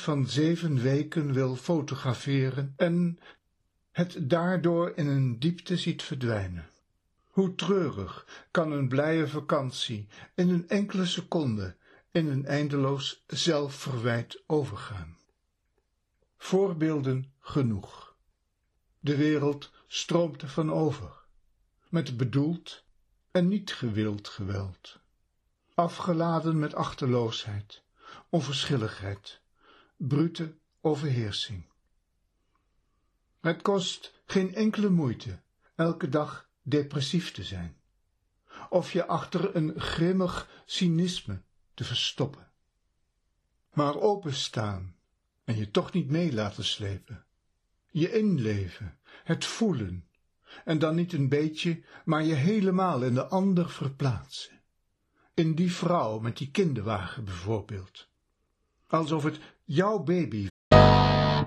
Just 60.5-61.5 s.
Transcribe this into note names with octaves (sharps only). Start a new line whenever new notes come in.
G1 D2 A3 B3 D#5